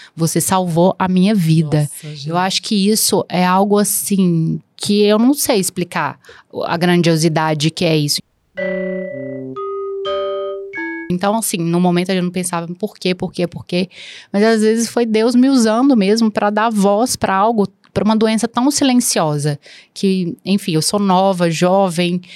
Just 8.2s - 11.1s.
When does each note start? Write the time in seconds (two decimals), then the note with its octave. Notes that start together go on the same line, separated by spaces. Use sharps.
8.57 F#3 C#5 D5 B6
9.12 C3
9.56 G4 D#6
10.05 D5 D#6 G7
10.73 E4 G#6 C#7